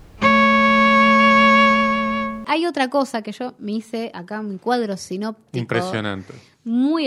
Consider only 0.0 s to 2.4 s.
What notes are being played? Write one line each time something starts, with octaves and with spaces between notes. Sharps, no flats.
A3 C#5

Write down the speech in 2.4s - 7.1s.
hay otra cosa que yo me hice acá un cuadro sinóptico Impresionante. muy